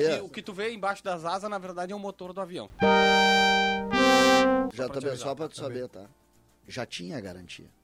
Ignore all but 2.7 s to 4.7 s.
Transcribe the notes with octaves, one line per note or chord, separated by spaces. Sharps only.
G3 A#4 D#5 G5
B3 C4 G4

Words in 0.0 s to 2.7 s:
O, que, o que tu vê embaixo das asas, na verdade, é o motor do avião.